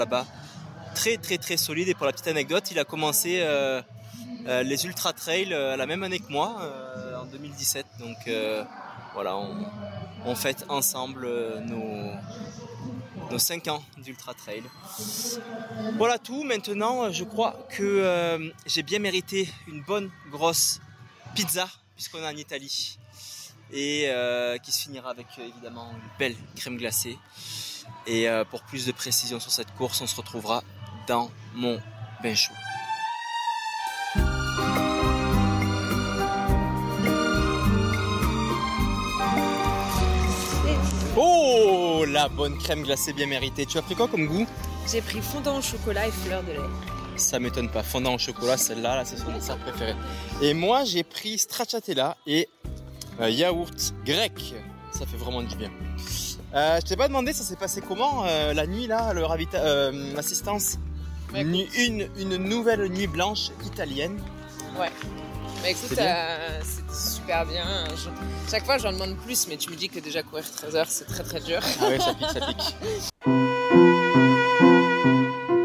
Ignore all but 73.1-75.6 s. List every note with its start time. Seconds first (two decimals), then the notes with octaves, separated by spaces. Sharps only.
73.26 C3 B4
73.70 F3 C4 F4
74.14 C3
74.59 F3 C4 F4
75.04 C3
75.49 F4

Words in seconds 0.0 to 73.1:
là-bas. Très très très solide et pour la petite anecdote, il a commencé euh, les ultra trails euh, la même année que moi, euh, en 2017. Donc voilà, on, fête ensemble nos nos 5 ans d'ultra trail. Voilà tout. Maintenant, je crois que j'ai bien mérité une bonne grosse pizza puisqu'on est en Italie et qui se finira avec évidemment une belle crème glacée. Et pour plus de précision sur cette course, on se retrouvera dans mon bain chaud. Oh, la bonne crème glacée bien méritée. Tu as pris quoi comme goût? J'ai pris fondant au chocolat et fleur de lait. Ça m'étonne pas. Fondant au chocolat, celle-là, là, c'est son dessert préféré. Et moi, j'ai pris stracciatella et euh, yaourt grec. Ça fait vraiment du bien. Euh, je t'ai pas demandé, ça s'est passé comment euh, la nuit là, le ravita, euh, l'assistance. Ouais, Une, une, une nouvelle nuit blanche italienne. Ouais. Bah écoute, C'est euh, super bien. Je- Chaque fois, j'en demande plus, mais tu me dis que déjà courir 13 heures, c'est très très dur. Ah ouais, ça pique, ça pique.